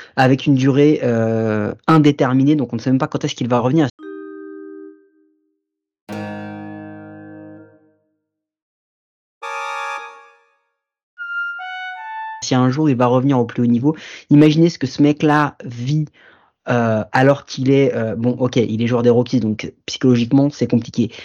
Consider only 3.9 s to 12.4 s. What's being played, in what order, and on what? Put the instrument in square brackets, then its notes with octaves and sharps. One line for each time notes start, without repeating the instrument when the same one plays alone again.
[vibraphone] D#4 G4
[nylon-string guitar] G#2 D#3
[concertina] A#4 C#5 G#5 A5 D6 D#6
[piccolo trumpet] F6
F#5
A5